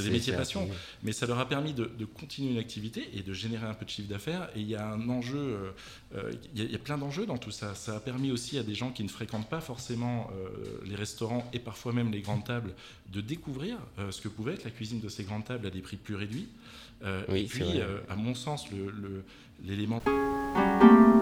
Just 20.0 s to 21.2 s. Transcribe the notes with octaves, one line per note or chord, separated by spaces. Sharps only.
C#4 G#4
F#3 G3 C#4
A3 A#3 C4 E4 G4